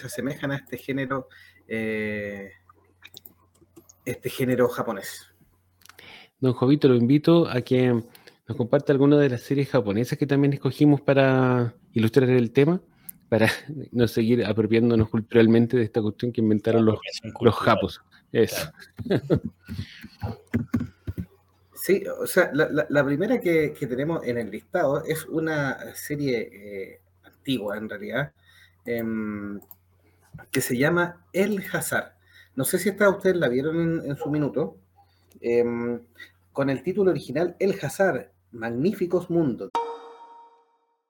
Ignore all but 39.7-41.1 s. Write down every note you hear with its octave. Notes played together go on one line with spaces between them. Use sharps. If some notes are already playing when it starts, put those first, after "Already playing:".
A#4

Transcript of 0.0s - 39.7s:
se asemejan a este género, eh, este género japonés. Don Jovito, lo invito a que nos comparte alguna de las series japonesas que también escogimos para ilustrar el tema, para no seguir apropiándonos culturalmente de esta cuestión que inventaron los, los japos. Eso. Sí, o sea, la, primera que, tenemos en el listado es una serie eh, antigua en realidad, em, que se llama El Hazar. No sé si esta ustedes la vieron en, su minuto. Em, con el título original El Hazar, Magníficos Mundos,